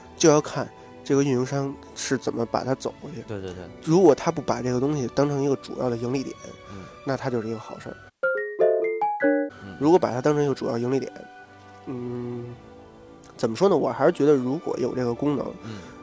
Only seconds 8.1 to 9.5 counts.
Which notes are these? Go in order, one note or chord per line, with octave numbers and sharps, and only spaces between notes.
C5 F6
G#4 A#6
F#4 G4 A4 C5 D#5 E5
F4 A4 C7
G#5
D4 A#4 C#5 F#6 G#6 B6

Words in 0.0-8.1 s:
就要看这个运营商是怎么把它走过去。对对对，如果他不把这个东西当成一个主要的盈利点，嗯那它就是一个好事儿。